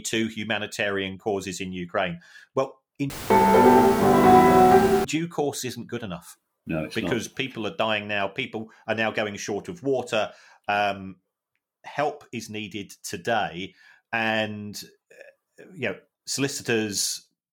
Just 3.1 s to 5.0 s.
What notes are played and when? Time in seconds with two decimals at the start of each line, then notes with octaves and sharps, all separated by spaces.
3.30 C2 A4
3.54 B2 G3 B3 A4
3.65 G4
3.77 A1
4.00 G2 D3 G3 B3
4.14 E4
4.24 E2 F#4
4.35 E4
4.47 B2 F#3 F#4
4.59 F#4
4.71 D2 G4